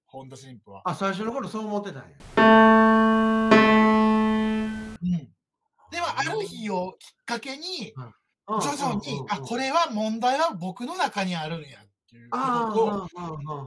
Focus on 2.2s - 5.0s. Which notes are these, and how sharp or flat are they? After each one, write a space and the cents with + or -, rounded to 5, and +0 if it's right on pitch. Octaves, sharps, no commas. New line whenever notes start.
A3 +10
A3 -20